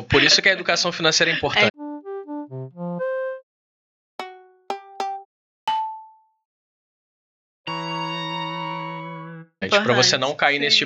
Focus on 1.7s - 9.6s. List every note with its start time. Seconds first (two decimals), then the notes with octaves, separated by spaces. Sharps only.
1.76 D4
2.03 G4
2.27 D4
2.49 C3
2.73 F3
2.99 C5
4.19 F#4
4.70 G4
5.00 G4
5.68 A5
7.68 E3 C#5 A#5 B5 C#6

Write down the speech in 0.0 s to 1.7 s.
Por isso que a educação financeira é importante.